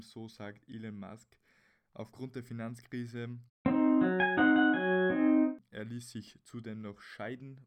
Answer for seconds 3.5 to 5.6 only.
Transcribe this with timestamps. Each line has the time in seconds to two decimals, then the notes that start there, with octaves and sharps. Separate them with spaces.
3.66 C4 D#4
4.01 F#3
4.20 G#5
4.37 C4 D#4 F#5
4.56 F#5
4.74 F#3 G#5
5.10 C4 D#4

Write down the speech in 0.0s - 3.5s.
so sagt Elon Musk. Aufgrund der Finanzkrise,